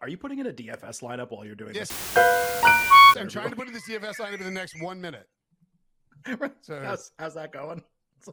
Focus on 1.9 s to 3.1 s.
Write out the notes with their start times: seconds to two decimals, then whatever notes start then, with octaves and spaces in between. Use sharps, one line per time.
2.16 B4 F5 G6
2.63 A#5 F#6 D7
2.91 C#6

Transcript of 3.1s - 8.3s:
Yes, I'm trying to put in this DFS lineup in the next one minute. So how's, how's that going?